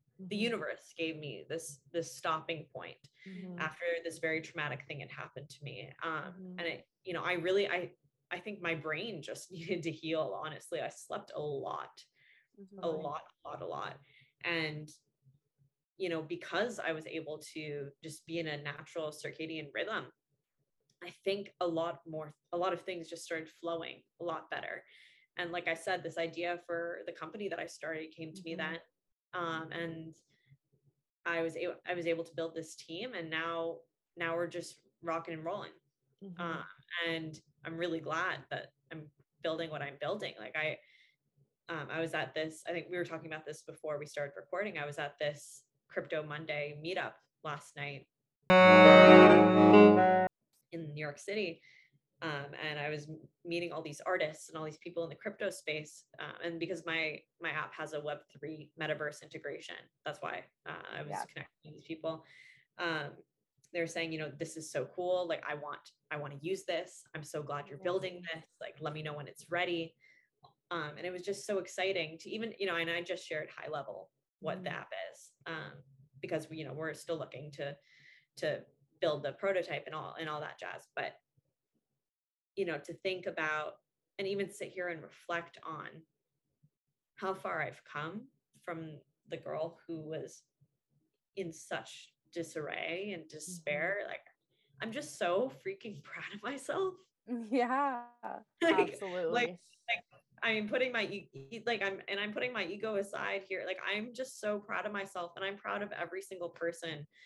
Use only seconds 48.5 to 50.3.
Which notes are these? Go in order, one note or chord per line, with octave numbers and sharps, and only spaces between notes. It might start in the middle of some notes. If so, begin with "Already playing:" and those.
Already playing: F#3
G#2
D#3
G#2
F#3
G#2
F#3 G#3
F#3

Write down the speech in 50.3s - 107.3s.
in New York City, um, and I was meeting all these artists and all these people in the crypto space. Um, and because my my app has a Web three metaverse integration, that's why uh, I was Yeah. connecting with these people. Um, they're saying, you know, this is so cool. Like I want, I want to use this. I'm so glad you're building this. Like, let me know when it's ready. Um, and it was just so exciting to even, you know, and I just shared high level what the Mhm. app is, um, because we, you know, we're still looking to to build the prototype and all and all that jazz. But you know, to think about and even sit here and reflect on how far I've come from the girl who was in such disarray and despair. Mm-hmm. Like, I'm just so freaking proud of myself. Yeah. Like, Absolutely. like like, I'm putting my like I'm and I'm putting my ego aside here. Like I'm just so proud of myself and I'm proud of every single person